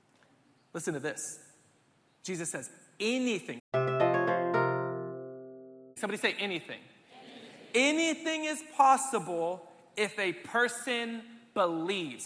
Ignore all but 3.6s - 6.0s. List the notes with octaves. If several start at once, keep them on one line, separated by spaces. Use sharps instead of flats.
C3 E5
E5
F3 D#5
C#5
F3 C5
C3 A#4